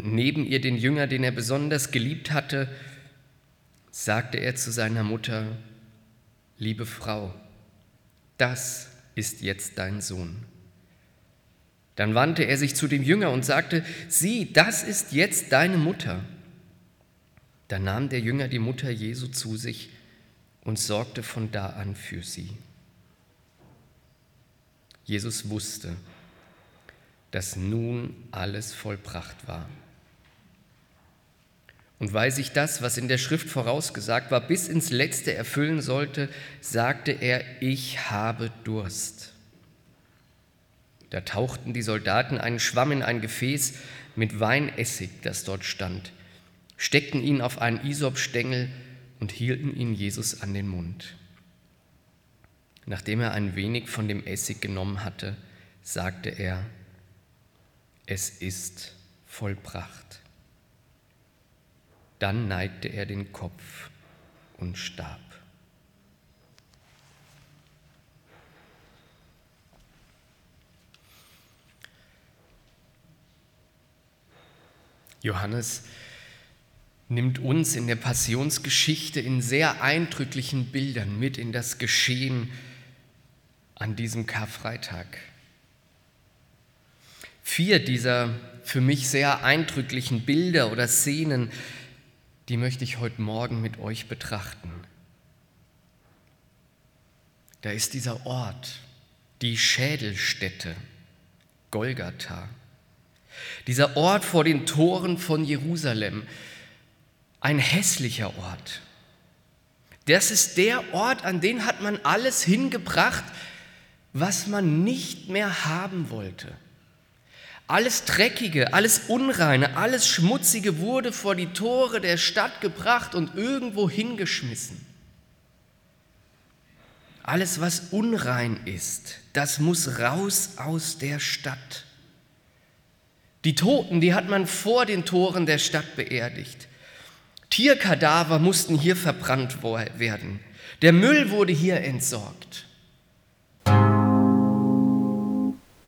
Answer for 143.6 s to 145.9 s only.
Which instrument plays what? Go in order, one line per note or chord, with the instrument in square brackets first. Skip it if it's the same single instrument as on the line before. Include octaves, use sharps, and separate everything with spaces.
[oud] G#2 C3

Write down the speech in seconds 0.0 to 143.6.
neben ihr den Jünger, den er besonders geliebt hatte, sagte er zu seiner Mutter, liebe Frau, das ist jetzt dein Sohn. Dann wandte er sich zu dem Jünger und sagte, sieh, das ist jetzt deine Mutter. Da nahm der Jünger die Mutter Jesu zu sich und sorgte von da an für sie. Jesus wusste, dass nun alles vollbracht war. Und weil sich das, was in der Schrift vorausgesagt war, bis ins letzte erfüllen sollte, sagte er, ich habe Durst. Da tauchten die Soldaten einen Schwamm in ein Gefäß mit Weinessig, das dort stand, steckten ihn auf einen Isopstängel und hielten ihn Jesus an den Mund. Nachdem er ein wenig von dem Essig genommen hatte, sagte er, es ist vollbracht. Dann neigte er den Kopf und starb. Johannes nimmt uns in der Passionsgeschichte in sehr eindrücklichen Bildern mit in das Geschehen an diesem Karfreitag. Vier dieser für mich sehr eindrücklichen Bilder oder Szenen, die möchte ich heute Morgen mit euch betrachten. Da ist dieser Ort, die Schädelstätte, Golgatha. Dieser Ort vor den Toren von Jerusalem, ein hässlicher Ort. Das ist der Ort, an den hat man alles hingebracht, was man nicht mehr haben wollte. Alles Dreckige, alles Unreine, alles Schmutzige wurde vor die Tore der Stadt gebracht und irgendwo hingeschmissen. alles, was unrein ist, das muss raus aus der Stadt. Die Toten, die hat man vor den Toren der Stadt beerdigt. Tierkadaver mussten hier verbrannt werden. Der Müll wurde hier entsorgt.